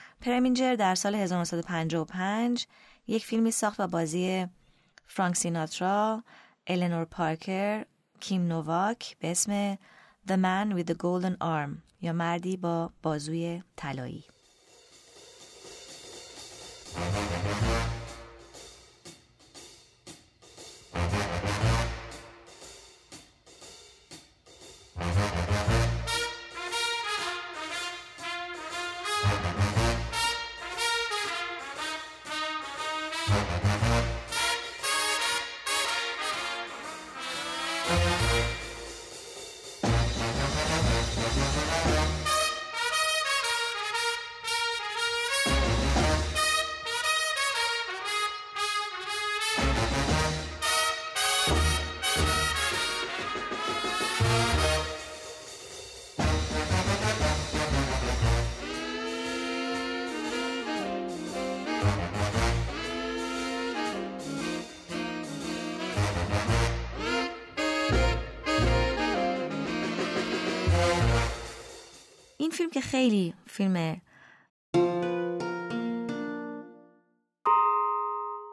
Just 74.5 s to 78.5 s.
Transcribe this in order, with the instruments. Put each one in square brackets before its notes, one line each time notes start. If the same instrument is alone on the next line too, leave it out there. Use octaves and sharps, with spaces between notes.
[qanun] F3
B4
A#4
A#3
D4
[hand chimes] G#4 A#5 C6 D#6